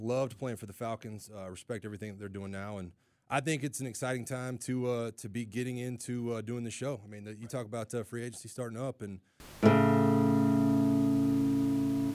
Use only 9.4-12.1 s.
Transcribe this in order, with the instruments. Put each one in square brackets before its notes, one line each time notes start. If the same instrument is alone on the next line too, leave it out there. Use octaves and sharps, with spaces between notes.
[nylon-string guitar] A2 C#3